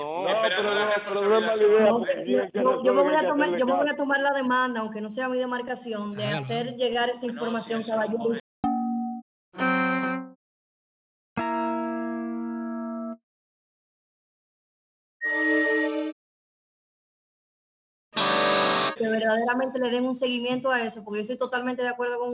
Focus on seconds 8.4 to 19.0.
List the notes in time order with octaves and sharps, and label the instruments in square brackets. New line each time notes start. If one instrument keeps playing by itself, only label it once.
[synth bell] A#3
[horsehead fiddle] F#3 C4
[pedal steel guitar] A#3 E4 A#5
[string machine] D#4 A4 D5 [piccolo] A#6
[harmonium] D3 G3 B4 [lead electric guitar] A3 G4 [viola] D#4 C#5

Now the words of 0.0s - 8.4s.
No, pero la responsabilidad. yo, me voy a tomar, hacerle yo me voy a caso. tomar la demanda, aunque no sea mi demarcación, de hacer llegar esa información, caballero, y